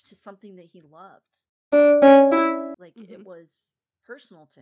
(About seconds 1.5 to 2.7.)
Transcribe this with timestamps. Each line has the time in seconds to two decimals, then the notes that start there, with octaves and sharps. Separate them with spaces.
1.73 D4
2.02 C#4
2.32 E4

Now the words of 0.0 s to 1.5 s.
to something that he loved.